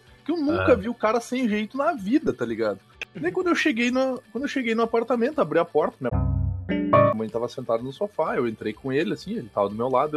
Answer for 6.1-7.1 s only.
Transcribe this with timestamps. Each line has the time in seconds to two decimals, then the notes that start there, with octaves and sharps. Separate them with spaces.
6.11 C2 F#2 C3
6.69 F#3 G#3 D4
6.93 A2 C#3 G3 D5 D#5 C#6